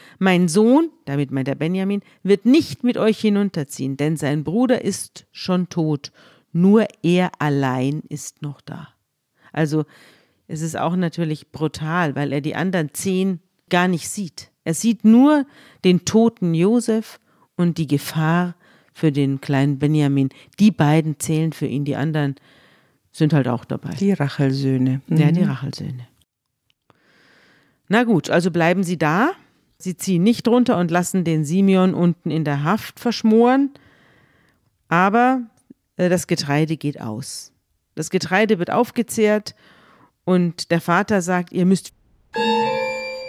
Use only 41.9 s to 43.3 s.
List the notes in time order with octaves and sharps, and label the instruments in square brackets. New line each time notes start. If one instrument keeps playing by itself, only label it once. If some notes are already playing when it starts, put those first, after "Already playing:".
[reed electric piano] A3 A#4 G#6 [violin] A5 A#5
[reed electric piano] C5 [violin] D7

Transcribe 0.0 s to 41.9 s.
mein Sohn, damit meint der Benjamin, wird nicht mit euch hinunterziehen, denn sein Bruder ist schon tot, nur er allein ist noch da. Also es ist auch natürlich brutal, weil er die anderen zehn gar nicht sieht. Er sieht nur den toten Josef und die Gefahr für den kleinen Benjamin. Die beiden zählen für ihn, die anderen sind halt auch dabei. Die Rachelsöhne. Mhm. Ja, die. Rachelsöhne. Na gut, also bleiben Sie da. Sie ziehen nicht runter und lassen den Simeon unten in der Haft verschmoren. Aber äh, das Getreide geht aus. Das Getreide wird aufgezehrt und der Vater sagt, ihr müsst